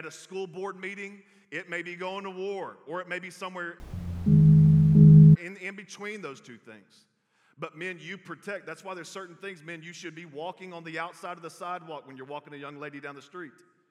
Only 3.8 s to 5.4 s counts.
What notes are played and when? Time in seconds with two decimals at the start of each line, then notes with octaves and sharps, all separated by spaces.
3.93 F2
4.26 D#3 G#3
4.60 F2
4.95 D#3 G#3